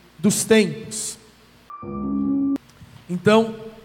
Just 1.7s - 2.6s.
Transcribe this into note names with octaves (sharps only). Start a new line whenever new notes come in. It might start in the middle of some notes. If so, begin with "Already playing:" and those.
Already playing: D6
C#2
C#4
C#4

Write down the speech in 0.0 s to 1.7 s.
dos tempos.